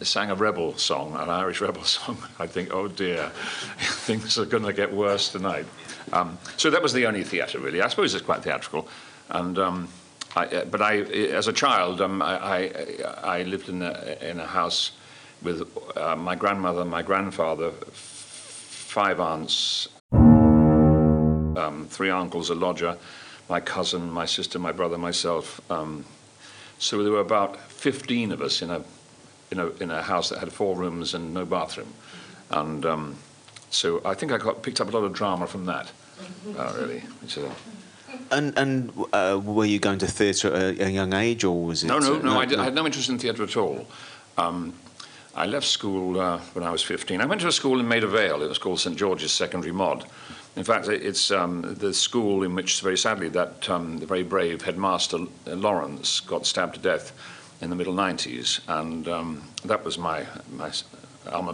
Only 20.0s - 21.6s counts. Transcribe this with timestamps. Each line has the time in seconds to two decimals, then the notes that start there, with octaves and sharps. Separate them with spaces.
20.13 D#2